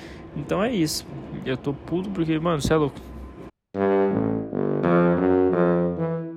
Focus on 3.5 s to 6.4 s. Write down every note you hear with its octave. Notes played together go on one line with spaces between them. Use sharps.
G2
A1
G1
F2
F#2
F2
E3